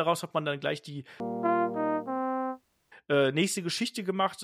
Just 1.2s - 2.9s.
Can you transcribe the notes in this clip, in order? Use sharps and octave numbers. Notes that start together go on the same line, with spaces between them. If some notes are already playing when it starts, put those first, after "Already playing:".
Already playing: A#2 G3 A#3
F4
D#4
C4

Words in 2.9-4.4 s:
äh, nächste Geschichte gemacht.